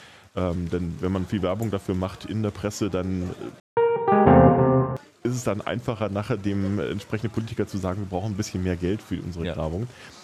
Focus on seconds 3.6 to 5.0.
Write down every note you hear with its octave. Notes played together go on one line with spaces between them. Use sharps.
A#4
G#3 G4
E2 C3 A3 C4 F5
C3